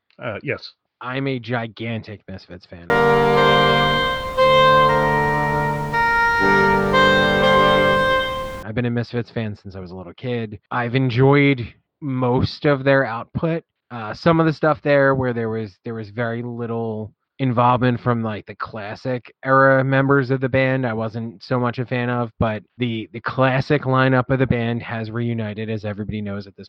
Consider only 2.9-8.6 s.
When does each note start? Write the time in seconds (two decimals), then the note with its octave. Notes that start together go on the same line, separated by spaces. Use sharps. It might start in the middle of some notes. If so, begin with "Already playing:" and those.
Already playing: D3 G3 A#3 A#4
3.35 C5
4.37 D3 A3 C5
4.88 A#4
5.89 A#4
6.40 G2 D3 G3 A#3
6.91 C5
7.41 C5